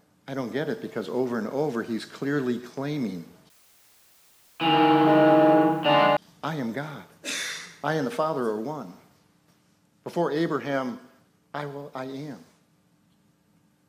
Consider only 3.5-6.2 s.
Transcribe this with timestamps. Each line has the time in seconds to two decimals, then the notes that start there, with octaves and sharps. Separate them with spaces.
4.61 D#3 E3
5.07 G#3
5.85 D3 G#3 D4